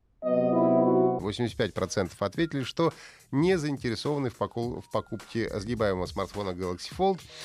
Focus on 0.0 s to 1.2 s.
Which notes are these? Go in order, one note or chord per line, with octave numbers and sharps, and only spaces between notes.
C3 F#3 B3 D#5
E4
F#4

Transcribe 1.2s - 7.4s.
85% ответили, что не заинтересованы в, покол- в покупке сгибаемого смартфона Galaxy Fold.